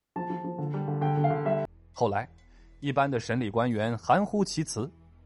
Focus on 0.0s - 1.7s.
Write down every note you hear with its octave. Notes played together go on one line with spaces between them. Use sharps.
F3 A5
F3
F3
D3
G3
D3
D3 G5
D3
F5
D3
G3 E5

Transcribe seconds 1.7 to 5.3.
后来，一般的审理官员含糊其辞，